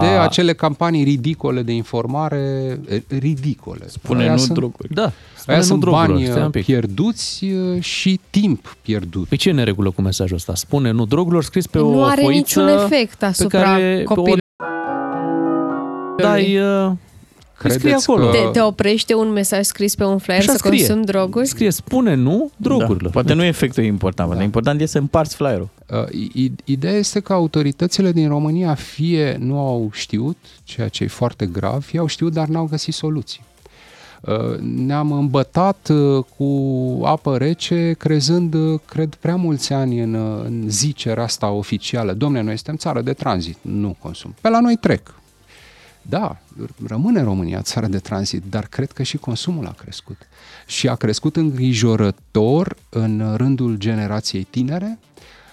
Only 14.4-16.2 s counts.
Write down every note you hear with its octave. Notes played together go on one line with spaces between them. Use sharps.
B4 D5 F5 G#5
C#3 G5
E3 E4
D#5
D4 F#4 F5